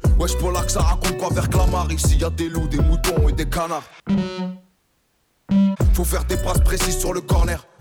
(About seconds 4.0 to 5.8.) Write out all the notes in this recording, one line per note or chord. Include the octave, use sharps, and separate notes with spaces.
G3
F#3
G3